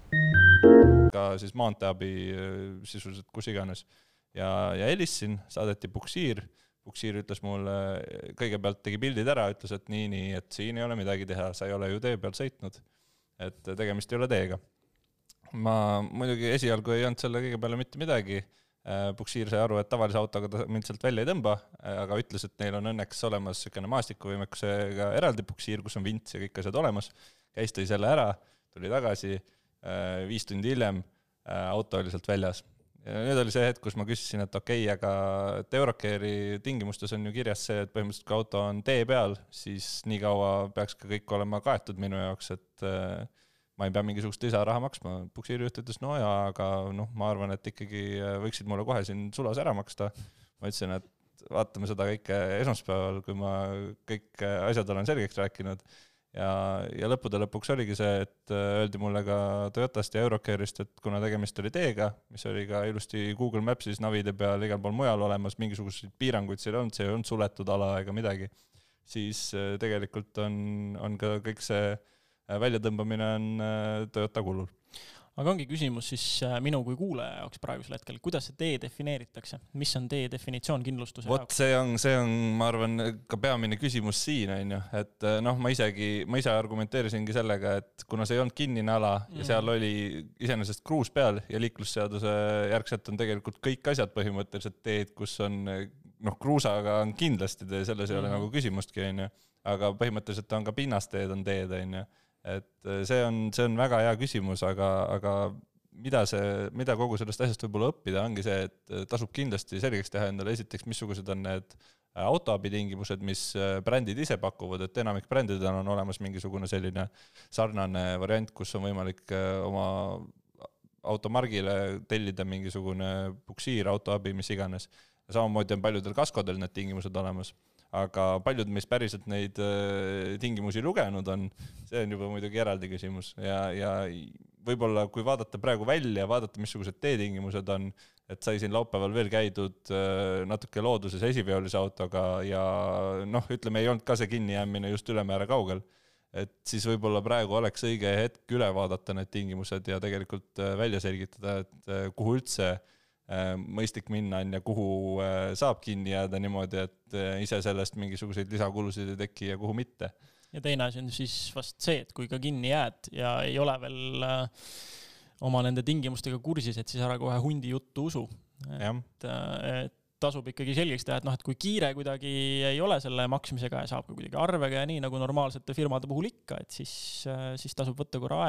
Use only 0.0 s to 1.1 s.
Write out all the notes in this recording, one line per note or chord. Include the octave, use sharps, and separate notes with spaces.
D#3 A#6
F#2 G6
A#3 C#4 E4 F4 G#4 A#4
D#2 B2 F4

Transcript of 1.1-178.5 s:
ka siis maanteeabi äh, sisuliselt kus iganes. ja, ja helistasin, saadeti puksiir puksiir ütles mulle, kõigepealt tegi pildid ära, ütles, et nii, nii, et siin ei ole midagi teha, sa ei ole ju tee peal sõitnud. et tegemist ei ole teega. ma muidugi esialgu ei olnud selle kõige peale mitte midagi. puksiir sai aru, et tavalise autoga ta mind sealt välja ei tõmba, aga ütles, et neil on õnneks olemas niisugune maastikuvõimekusega eraldi puksiir, kus on vints ja kõik asjad olemas. käis, tõi selle ära, tuli tagasi, viis tundi hiljem auto oli sealt väljas ja nüüd oli see hetk, kus ma küsisin, et okei okay,, aga et Eurocare'i tingimustes on ju kirjas see, et põhimõtteliselt kui auto on tee peal, siis nii kaua peaks ka kõik olema kaetud minu jaoks, et äh, ma ei pea mingisugust lisaraha maksma. puksiirijuht ütles, no jaa, aga noh, ma arvan, et ikkagi võiksid mulle kohe siin sulas ära maksta. ma ütlesin, et vaatame seda kõike esmaspäeval, kui ma kõik asjad olen selgeks rääkinud ja, ja lõppude lõpuks oligi see, et äh, öeldi mulle ka Toyotast ja Eurocare'ist, et kuna tegemist oli teega, mis oli ka ilusti Google Maps'is navide peal igal pool mujal olemas, mingisuguseid piiranguid seal ei olnud, see ei olnud suletud ala ega midagi, siis äh, tegelikult on, on ka kõik see äh, väljatõmbamine on Toyota kulul aga ongi küsimus siis äh, minu kui kuulaja jaoks praegusel hetkel, kuidas see tee defineeritakse, mis on tee definitsioon kindlustuse Vot, jaoks? see on, see on, ma arvan, ka peamine küsimus siin, on ju, et äh, noh, ma isegi, ma ise argumenteerisingi sellega, et kuna see ei olnud kinnine ala mm. ja seal oli iseenesest kruus peal ja liiklusseaduse järgselt on tegelikult kõik asjad põhimõtteliselt teed, kus on noh, kruusaga on kindlasti tee, selles ei mm. ole nagu küsimustki, on ju, aga põhimõtteliselt on ka pinnasteed on teed, on ju et äh, see on, see on väga hea küsimus, aga, aga mida see, mida kogu sellest asjast võib-olla õppida, ongi see, et äh, tasub kindlasti selgeks teha endale esiteks, missugused on need äh, autoabi tingimused, mis brändid ise pakuvad, et enamik brändidel on olemas mingisugune selline sarnane variant, kus on võimalik oma automargile tellida mingisugune puksiir, autoabi, mis iganes. samamoodi on paljudel kaskodel need tingimused olemas aga paljud meist päriselt neid äh, tingimusi lugenud on, see on juba muidugi eraldi küsimus ja, ja võib-olla kui vaadata praegu välja, vaadata, missugused teetingimused on, et sai siin laupäeval veel käidud äh, natuke looduses esiveolise autoga ja noh, ütleme, ei olnud ka see kinnijäämine just ülemäära kaugel. et siis võib-olla praegu oleks õige hetk üle vaadata need tingimused ja tegelikult äh, välja selgitada, et kuhu üldse äh, mõistlik minna, on ju, kuhu äh, saab kinni jääda niimoodi, et äh, ise sellest mingisuguseid lisakulusid ei teki ja kuhu mitte. ja teine asi on siis vast see, et kui ka kinni jääd ja ei ole veel oma nende tingimustega kursis, et siis ära kohe hundi juttu usu. et, et tasub ikkagi selgeks teha, et noh, et kui kiire kuidagi ei ole selle maksmisega ja saab ka kuidagi arvega ja nii nagu normaalsete firmade puhul ikka, et siis, siis tasub võtta korra